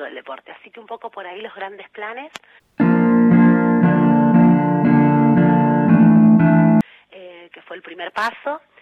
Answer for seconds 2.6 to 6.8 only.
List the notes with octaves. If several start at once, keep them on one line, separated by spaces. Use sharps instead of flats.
F3 A#3 D4
F3 A#3 D4
D3 F3 A#3 D4
D3 F3 A#3 D4
D3 F3 A#3 D4
D3 F3 A#3 D4
E3 A3 D4
E3 A3 D4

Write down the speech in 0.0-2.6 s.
del deporte. Así que un poco por ahí los grandes planes,